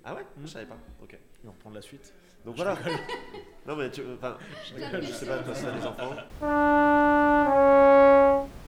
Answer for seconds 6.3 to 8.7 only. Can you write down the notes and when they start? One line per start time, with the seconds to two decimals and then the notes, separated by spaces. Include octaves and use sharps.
6.43 D4
7.45 C#4